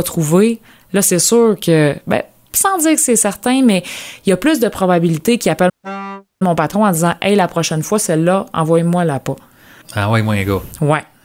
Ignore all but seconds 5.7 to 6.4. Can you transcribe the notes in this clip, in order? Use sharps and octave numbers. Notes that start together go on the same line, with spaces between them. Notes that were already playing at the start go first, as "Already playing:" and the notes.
G3